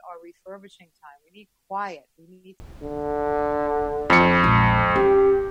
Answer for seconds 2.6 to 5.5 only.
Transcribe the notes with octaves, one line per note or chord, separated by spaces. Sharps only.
D3
F2 F3 C#7
A#1 G#3
C#4 G4